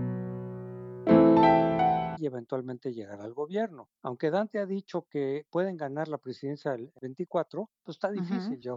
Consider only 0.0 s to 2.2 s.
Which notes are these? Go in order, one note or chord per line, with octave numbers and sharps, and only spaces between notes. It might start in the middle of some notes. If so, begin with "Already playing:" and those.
Already playing: B2 F#3 B3
E3 A3 C4 E4
A5
E5 G5
F#5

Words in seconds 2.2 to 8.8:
y eventualmente llegar al gobierno. Aunque Dante ha dicho que pueden ganar la presidencia del 24, pues está difícil, yo